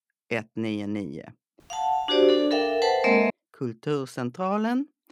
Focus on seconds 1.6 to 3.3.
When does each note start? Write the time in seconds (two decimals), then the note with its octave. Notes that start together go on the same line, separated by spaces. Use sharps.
1.70 F5 F#5 A5
2.08 D4 F#4 G4 C5 D5
2.29 D4 A4
2.51 A4 A#4 E5 F5 G5
2.82 A4 B4 C5 F#5 A5
3.04 G#3 A#3 C4 A#4 D#5 E5